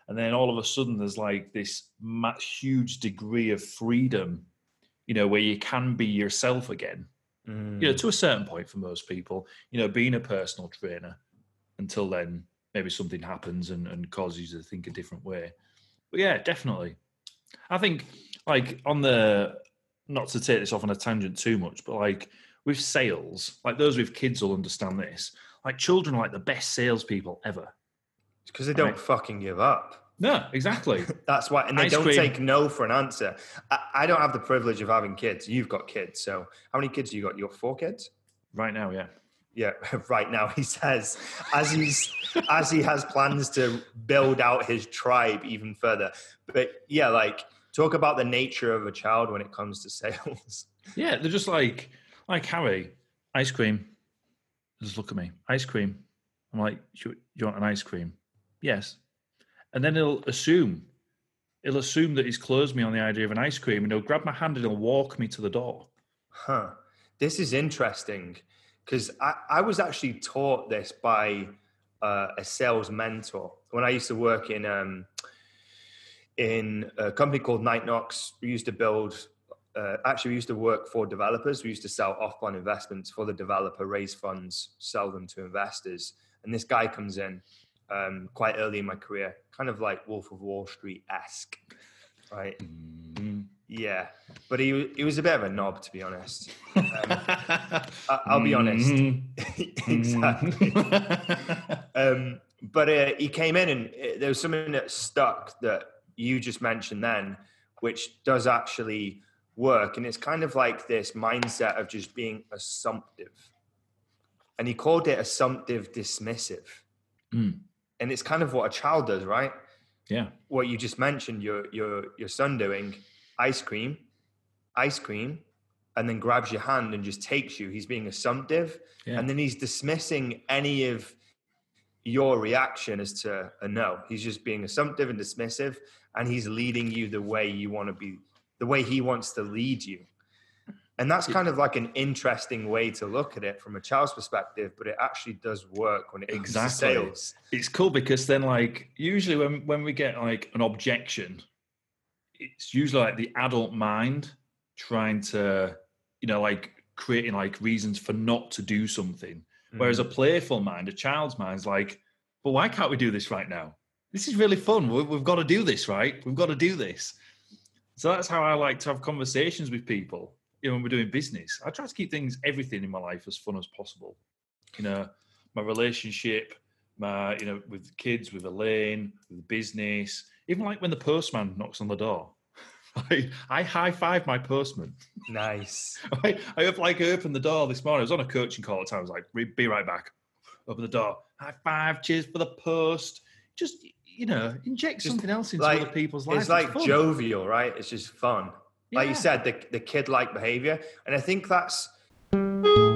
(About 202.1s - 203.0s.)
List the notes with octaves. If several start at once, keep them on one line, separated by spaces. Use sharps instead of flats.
G3
G#4
A2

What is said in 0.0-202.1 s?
and then all of a sudden there's like this huge degree of freedom, you know, where you can be yourself again Mm. You know, to a certain point for most people, you know, being a personal trainer until then, maybe something happens and, and causes you to think a different way. But yeah, definitely. I think like on the not to take this off on a tangent too much, but like with sales, like those with kids will understand this. Like children are like the best salespeople ever. Because they don't right? fucking give up. No, exactly. That's why, and they Ice don't cream. take no for an answer. I, I, don't have the privilege of having kids. You've got kids, so how many kids do you got? You got four kids. Right now, yeah. Yeah, right now he says as he's as he has plans to build out his tribe even further. But yeah, like talk about the nature of a child when it comes to sales. Yeah, they're just like like Harry, ice cream. Just look at me, ice cream. I'm like, do you want an ice cream? Yes and then he'll assume he'll assume that he's closed me on the idea of an ice cream, and he'll grab my hand and he'll walk me to the door. Huh. This is interesting because I, I was actually taught this by uh, a sales mentor when I used to work in um, in a company called Knight Knox. We used to build. Uh, actually, we used to work for developers. We used to sell off-plan investments for the developer, raise funds, sell them to investors. And this guy comes in um, quite early in my career, kind of like Wolf of Wall Street esque, right? Mm-hmm. Yeah, but he he was a bit of a knob, to be honest. Um, I, will be honest, mm-hmm. exactly. um, but uh, he came in, and uh, there was something that stuck that you just mentioned then, which does actually work, and it's kind of like this mindset of just being assumptive, and he called it assumptive dismissive. Mm and it's kind of what a child does, right? Yeah. What you just mentioned, your your your son doing ice cream, ice cream, and then grabs your hand and just takes you. He's being assumptive, yeah. and then he's dismissing any of your reaction as to a no. He's just being assumptive and dismissive, and he's leading you the way you want to be, the way he wants to lead you. And that's kind of like an interesting way to look at it from a child's perspective, but it actually does work when it comes exactly. to sales. It's cool because then, like, usually when, when we get like an objection, it's usually like the adult mind trying to, you know, like creating like reasons for not to do something. Mm-hmm. Whereas a playful mind, a child's mind is like, but why can't we do this right now? This is really fun. We've got to do this, right? We've got to do this. So that's how I like to have conversations with people. You know, when we're doing business, I try to keep things, everything in my life, as fun as possible. You know, my relationship, my you know, with kids, with Elaine, with the business, even like when the postman knocks on the door. I, I high five my postman. Nice. I, I have like opened the door this morning. I was on a coaching call at the time. I was like, be right back. Open the door. High five. Cheers for the post. Just you know, inject just something else into like, other people's lives. It's like it's jovial, right? It's just fun. Yeah. Like you said, the the kid like behavior, and I think that's